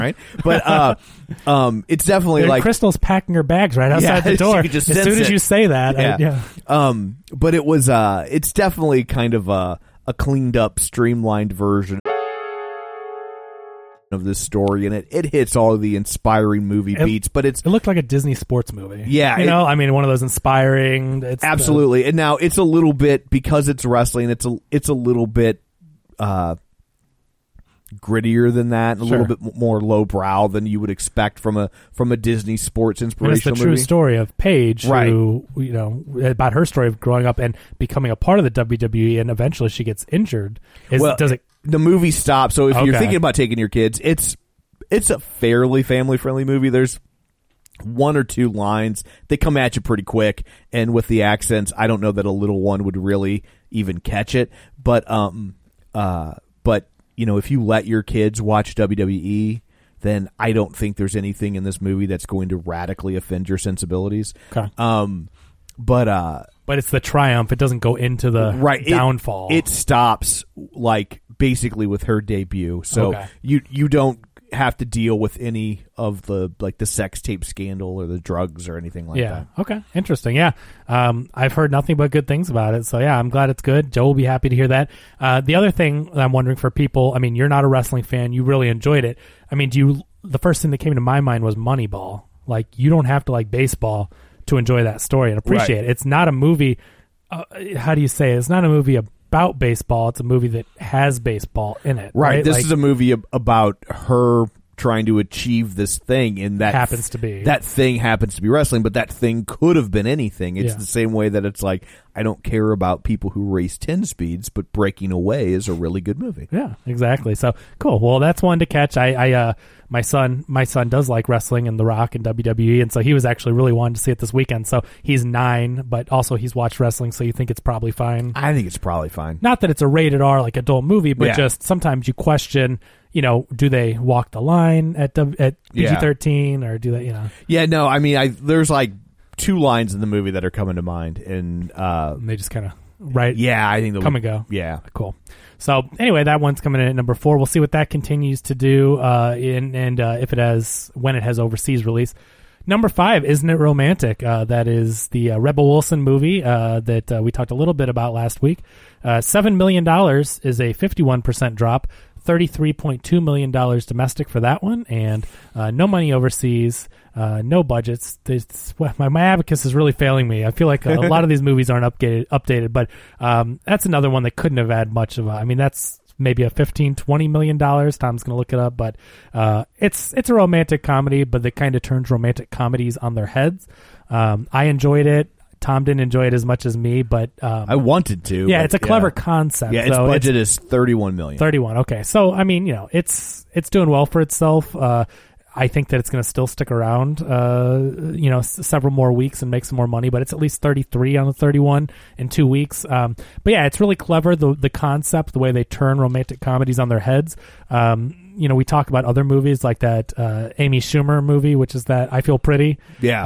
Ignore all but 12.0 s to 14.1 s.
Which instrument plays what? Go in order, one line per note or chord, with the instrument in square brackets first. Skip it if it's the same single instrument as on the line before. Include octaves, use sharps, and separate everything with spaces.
[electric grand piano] G#4 A4 C#5 F5 F#5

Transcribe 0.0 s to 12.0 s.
right? But uh, um, it's definitely like Crystal's packing her bags right outside Yeah, the you door. could just as sense soon as it. you say that, I- yeah. yeah. Um, but it was uh, it's definitely kind of a a cleaned up, streamlined version